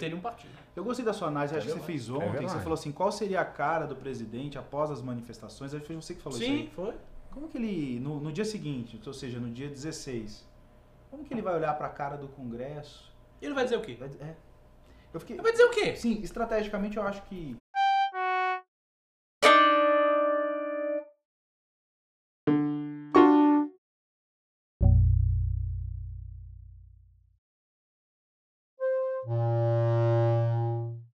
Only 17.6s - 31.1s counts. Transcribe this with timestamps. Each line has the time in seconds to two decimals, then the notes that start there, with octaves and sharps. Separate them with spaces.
17.76 G5
18.14 F#4
19.43 D4 D#4 A#4 D5
22.47 D3
23.15 D4 F4 F#4 C#6
24.81 A1 F2 A#2
28.81 C5
29.26 A#2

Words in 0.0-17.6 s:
teria um partido. Eu gostei da sua análise, acho que você fez É ontem. você falou assim: qual seria a cara do presidente após as manifestações? Que foi você que falou isso aí. Sim, foi. Como que ele, no, no dia seguinte, ou seja, no dia 16, como que ele vai olhar pra cara do Congresso? Ele vai dizer o quê? Vai É. Eu fiquei. Ele vai dizer o quê? Sim, estrategicamente eu acho que.